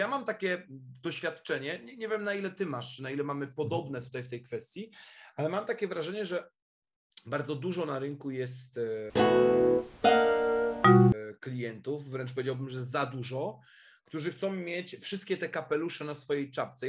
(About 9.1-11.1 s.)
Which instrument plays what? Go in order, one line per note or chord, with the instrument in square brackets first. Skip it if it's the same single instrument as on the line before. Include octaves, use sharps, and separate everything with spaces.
[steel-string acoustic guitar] D2 B2 E3 [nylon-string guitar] A3 F#4
[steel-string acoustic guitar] A#3 D4 [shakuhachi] A#4 [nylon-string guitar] D#5 F5 F#5
[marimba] B2 G3 F4 [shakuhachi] F#4